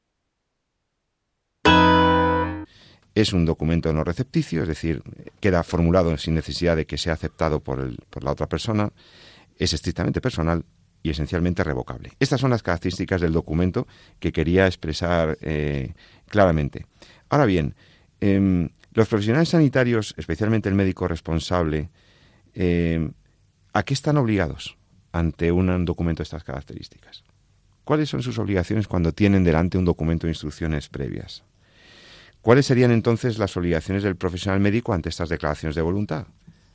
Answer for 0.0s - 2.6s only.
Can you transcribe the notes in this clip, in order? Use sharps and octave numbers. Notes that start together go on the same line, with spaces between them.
F2 D#4 B4 E5 G#5